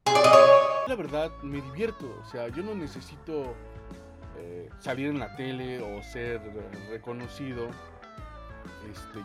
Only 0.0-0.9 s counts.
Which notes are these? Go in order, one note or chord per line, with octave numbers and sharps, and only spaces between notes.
G#4
D5
D#5
C#5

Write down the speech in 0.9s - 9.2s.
la verdad me divierto, o sea, yo no necesito eh, salir en la tele o ser reconocido. Este,